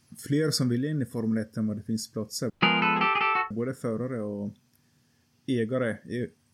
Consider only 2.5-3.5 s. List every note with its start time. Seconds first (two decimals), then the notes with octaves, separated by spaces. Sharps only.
2.62 F3 G#3 B3 G#4 A#4
2.82 A4 B4
2.96 G#4
3.01 G4 A4
3.15 G#4
3.21 G4 A4
3.35 F#4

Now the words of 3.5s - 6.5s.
Både förare och ägare i,